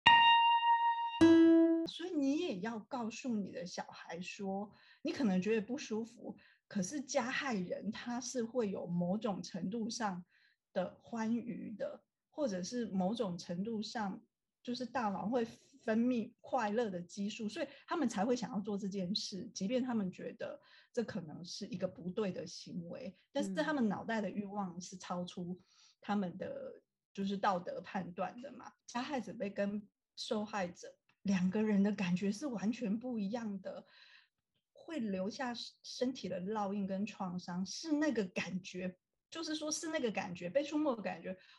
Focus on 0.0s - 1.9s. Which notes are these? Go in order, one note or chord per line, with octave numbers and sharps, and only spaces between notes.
A#5
E4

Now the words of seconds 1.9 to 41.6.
所以你也要告诉你的小孩说，你可能觉得不舒服，可是加害人他是会有某种程度上的欢愉的，或者是某种程度上就是大脑会。分泌快乐的激素，所以他们才会想要做这件事，即便他们觉得这可能是一个不对的行为，但是他们脑袋的欲望是超出他们的就是道德判断的嘛。加害者被跟受害者两个人的感觉是完全不一样的，会留下身体的烙印跟创伤，是那个感觉，就是说是那个感觉被触摸的感觉。